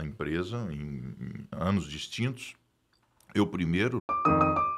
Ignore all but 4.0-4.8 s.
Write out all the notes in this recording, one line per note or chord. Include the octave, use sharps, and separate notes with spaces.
D6
F2 D#3 D#6
D#6
D6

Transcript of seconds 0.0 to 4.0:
empresa, em, em anos distintos. Eu primeiro,